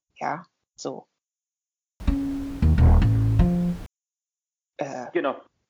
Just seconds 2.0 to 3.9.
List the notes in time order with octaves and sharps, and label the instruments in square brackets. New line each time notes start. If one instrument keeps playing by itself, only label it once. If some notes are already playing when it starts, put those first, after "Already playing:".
[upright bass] C#4
D#2
D#1
A1
F3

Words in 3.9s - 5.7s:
Äh, genau.